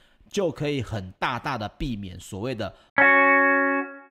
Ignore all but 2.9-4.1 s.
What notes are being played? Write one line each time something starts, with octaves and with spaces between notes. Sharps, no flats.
C#4 F#4